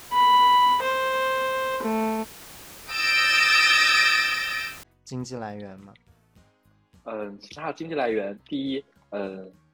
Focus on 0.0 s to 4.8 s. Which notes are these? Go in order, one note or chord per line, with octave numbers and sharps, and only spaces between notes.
B5
C5
A3
D#6 E6 G6 A6 A#6 D7